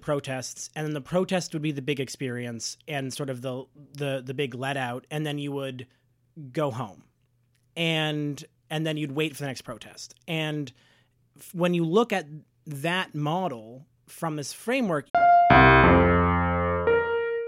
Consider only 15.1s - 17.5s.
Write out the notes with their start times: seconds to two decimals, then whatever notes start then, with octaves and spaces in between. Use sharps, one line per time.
15.15 F5
15.50 C2
15.83 F2
16.87 A#4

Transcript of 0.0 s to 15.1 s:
protests, and then the protest would be the big experience and sort of the the the big let out, and then you would go home, and and then you'd wait for the next protest, and when you look at that model from this framework,